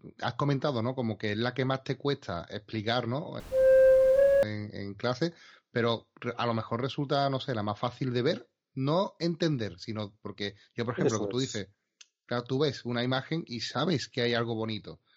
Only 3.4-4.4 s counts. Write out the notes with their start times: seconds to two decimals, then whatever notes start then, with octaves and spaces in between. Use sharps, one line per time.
3.52 C5
4.14 C#5